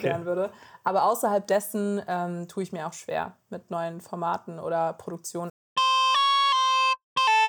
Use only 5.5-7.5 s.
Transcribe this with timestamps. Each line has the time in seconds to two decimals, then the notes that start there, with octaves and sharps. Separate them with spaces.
5.77 C5
6.14 C#5
6.52 C5
7.17 C5
7.27 A4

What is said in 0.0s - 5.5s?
okay. werden würde. Aber außerhalb dessen ähm, tue ich mir auch schwer mit neuen Formaten oder Produktionen.